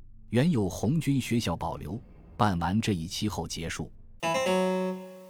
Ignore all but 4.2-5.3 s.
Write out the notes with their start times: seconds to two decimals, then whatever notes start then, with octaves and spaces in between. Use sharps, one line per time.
4.23 E3
4.34 C4
4.46 F#3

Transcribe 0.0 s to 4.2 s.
原有红军学校保留。办完这一期后结束。